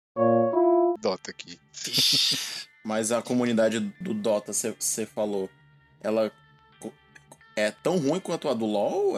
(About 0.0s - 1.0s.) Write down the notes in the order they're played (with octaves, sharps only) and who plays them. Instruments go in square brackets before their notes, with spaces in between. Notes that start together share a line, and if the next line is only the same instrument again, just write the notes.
[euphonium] A#2 [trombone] C#5
[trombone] E4 [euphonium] F4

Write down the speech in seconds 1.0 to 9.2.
Dota aqui. Mas a comunidade do Dota, você falou, ela é tão ruim quanto a do LoL?